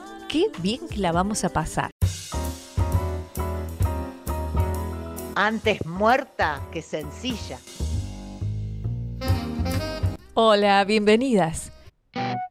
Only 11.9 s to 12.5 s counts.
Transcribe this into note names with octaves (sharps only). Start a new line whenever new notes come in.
B2 G3 B3 G5
F#5